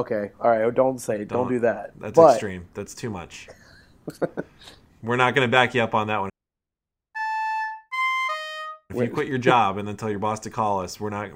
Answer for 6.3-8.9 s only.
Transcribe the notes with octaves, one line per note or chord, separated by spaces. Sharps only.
A5
C6
D#5